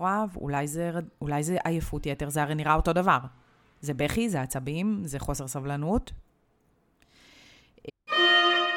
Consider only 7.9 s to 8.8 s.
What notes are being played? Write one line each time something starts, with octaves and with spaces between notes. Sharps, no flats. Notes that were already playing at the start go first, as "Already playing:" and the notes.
F4 D#5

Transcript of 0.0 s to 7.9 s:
רעב, אולי זה, אולי זה עייפות יתר, זה הרי נראה אותו דבר. זה בכי, זה עצבים, זה חוסר סבלנות.